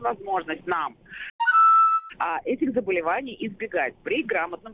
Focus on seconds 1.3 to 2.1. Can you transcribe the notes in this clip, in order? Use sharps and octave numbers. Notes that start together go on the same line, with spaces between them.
A#5
F#6
E6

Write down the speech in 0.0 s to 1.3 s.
возможность нам